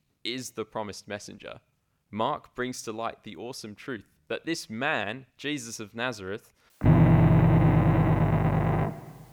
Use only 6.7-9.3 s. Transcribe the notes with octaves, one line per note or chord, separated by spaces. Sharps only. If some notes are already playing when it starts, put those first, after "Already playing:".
G1 B2 D#3 E3